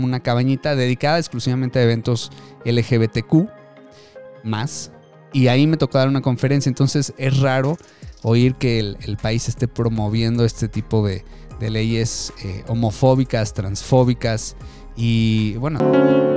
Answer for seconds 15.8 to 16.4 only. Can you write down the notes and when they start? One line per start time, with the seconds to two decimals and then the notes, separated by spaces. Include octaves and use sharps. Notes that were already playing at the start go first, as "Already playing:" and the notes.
Already playing: D3 F#3 A3 C4
15.93 C#4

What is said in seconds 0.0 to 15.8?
una cabañita dedicada exclusivamente a eventos LGBTQ más. Y ahí me tocó dar una conferencia, entonces es raro oír que el, país esté promoviendo este tipo de, leyes eh, homofóbicas, transfóbicas. Y bueno,